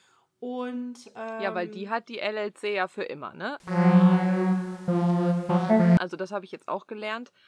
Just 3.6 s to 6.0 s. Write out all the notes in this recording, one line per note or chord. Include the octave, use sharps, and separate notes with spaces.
F3 F#3
F3
F3 F#3
A3
F3